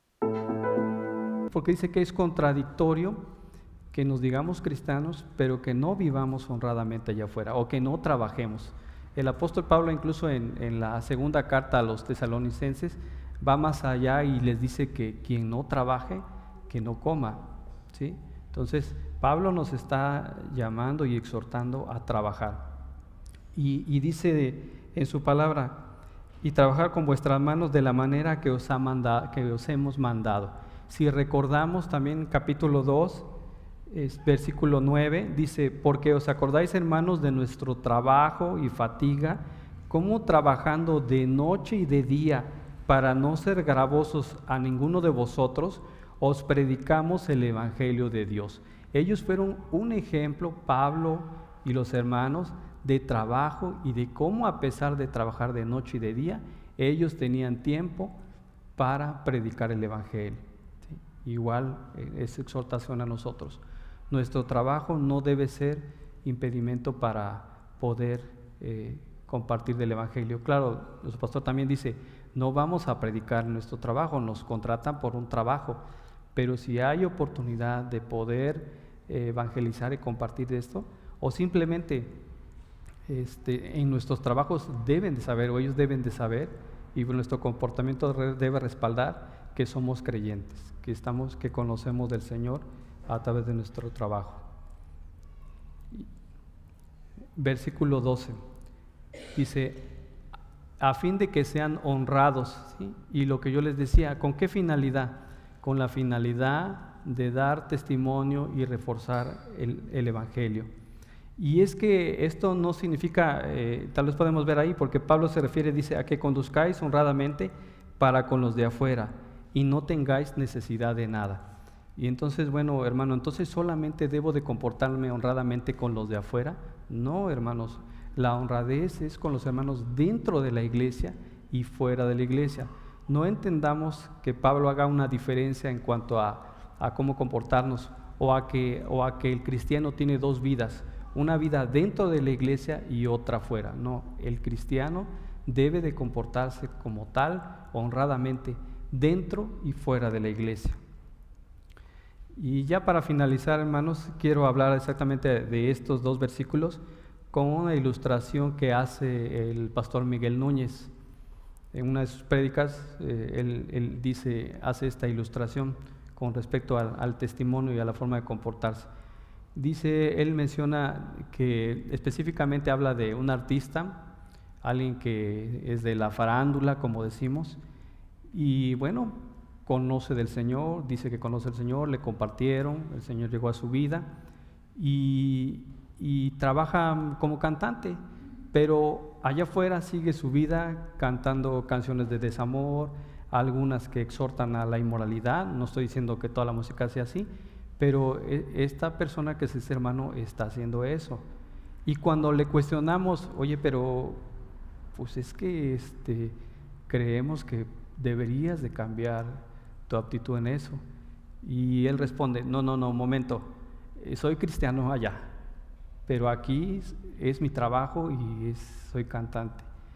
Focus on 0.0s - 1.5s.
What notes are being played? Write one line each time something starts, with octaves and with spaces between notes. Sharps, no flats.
A2 A4
A2
B4
A2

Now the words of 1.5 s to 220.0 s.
Porque dice que es contradictorio que nos digamos cristianos, pero que no vivamos honradamente allá afuera o que no trabajemos. El apóstol Pablo incluso en, la segunda carta a los tesalonicenses va más allá y les dice que quien no trabaje, que no coma. ¿sí? Entonces, Pablo nos está llamando y exhortando a trabajar. Y, dice en su palabra, y trabajar con vuestras manos de la manera que os, ha mandado, que os hemos mandado. Si recordamos también capítulo 2, es versículo 9, dice, porque os acordáis hermanos de nuestro trabajo y fatiga, como trabajando de noche y de día para no ser gravosos a ninguno de vosotros, os predicamos el Evangelio de Dios. Ellos fueron un ejemplo, Pablo y los hermanos, de trabajo y de cómo a pesar de trabajar de noche y de día, ellos tenían tiempo para predicar el Evangelio. Igual eh, es exhortación a nosotros. Nuestro trabajo no debe ser impedimento para poder eh, compartir del Evangelio. Claro, nuestro pastor también dice, no vamos a predicar nuestro trabajo, nos contratan por un trabajo, pero si hay oportunidad de poder eh, evangelizar y compartir esto, o simplemente este, en nuestros trabajos deben de saber, o ellos deben de saber, y nuestro comportamiento debe respaldar que somos creyentes, que estamos, que conocemos del Señor a través de nuestro trabajo. Versículo 12 dice, a fin de que sean honrados. Y lo que yo les decía, ¿con qué finalidad? Con la finalidad de dar testimonio y reforzar el, Evangelio. Y es que esto no significa, eh, tal vez podemos ver ahí, porque Pablo se refiere, dice, a que conduzcáis honradamente para con los de afuera y no tengáis necesidad de nada. Y entonces, bueno, hermano, entonces solamente debo de comportarme honradamente con los de afuera. No, hermanos, la honradez es con los hermanos dentro de la iglesia y fuera de la iglesia. No entendamos que Pablo haga una diferencia en cuanto a, cómo comportarnos o a, que, o a que el cristiano tiene dos vidas, una vida dentro de la iglesia y otra fuera. No, el cristiano debe de comportarse como tal, honradamente, dentro y fuera de la iglesia. Y ya para finalizar, hermanos, quiero hablar exactamente de estos dos versículos con una ilustración que hace el pastor Miguel Núñez. En una de sus prédicas, eh, él, dice, hace esta ilustración con respecto al, testimonio y a la forma de comportarse. Dice, él menciona que específicamente habla de un artista, alguien que es de la farándula, como decimos, y bueno, conoce del Señor, dice que conoce al Señor, le compartieron, el Señor llegó a su vida y, y trabaja como cantante, pero allá afuera sigue su vida cantando canciones de desamor, algunas que exhortan a la inmoralidad, no estoy diciendo que toda la música sea así, pero e, esta persona que es ese hermano está haciendo eso. Y cuando le cuestionamos, oye, pero pues es que este, creemos que deberías de cambiar tu actitud en eso. Y él responde, no, no, no, momento, eh, soy cristiano allá, pero aquí es mi trabajo y soy cantante.